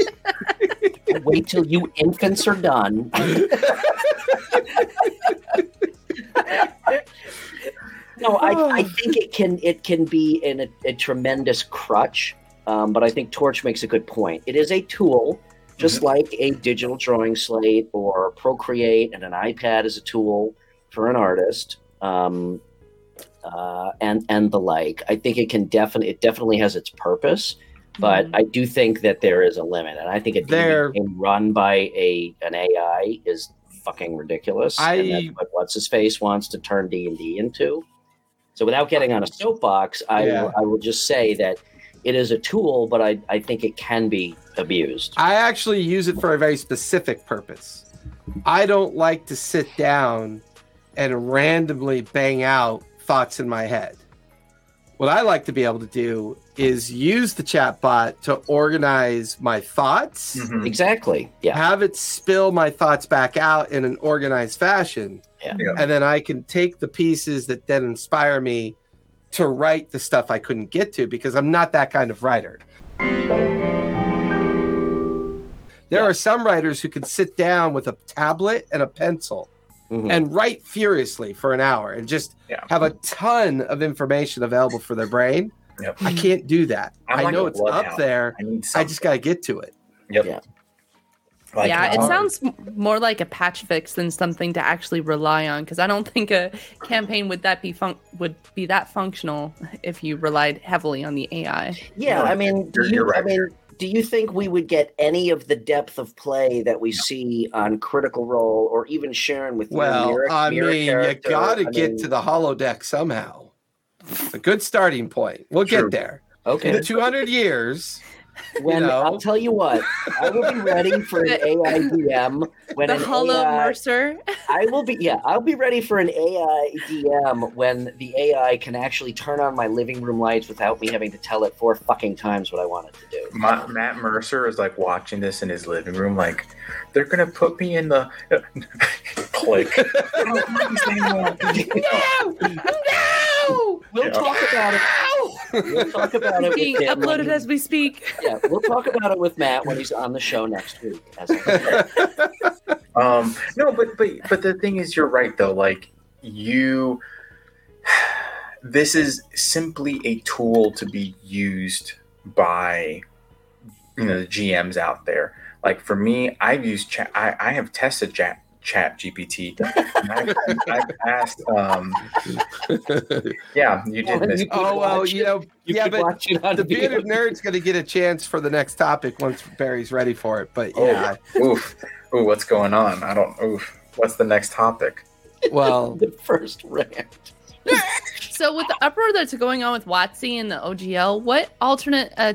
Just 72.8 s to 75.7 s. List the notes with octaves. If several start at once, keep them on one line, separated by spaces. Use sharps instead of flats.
F3 G3 B3 C4 C6 F6 C7
G2 E3 A3 G4 C5 E5
E2 F3 G#3 D5
B1 G5
G4 G6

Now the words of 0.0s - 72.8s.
jet? Wait till you infants are done. no, I, I think it can it can be in a, a tremendous crutch. Um, but I think Torch makes a good point. It is a tool, just like a digital drawing slate or Procreate and an iPad is a tool for an artist. Um, uh, and and the like. I think it can definitely it definitely has its purpose, but Mhm. I do think that there is a limit, and I think a There- run by a an AI is fucking ridiculous. and I- that's what what's his face wants to turn D and D into. So without getting on a soapbox, I Yeah. will, I will just say that it is a tool, but I, I think it can be abused. I actually use it for a very specific purpose. I don't like to sit down and randomly bang out thoughts in my head. What I like to be able to do is use the chatbot to organize my thoughts, Mhm. Exactly. Yeah. have it spill my thoughts back out in an organized fashion, Yeah. Yeah. and then I can take the pieces that then inspire me to write the stuff I couldn't get to because I'm not that kind of writer.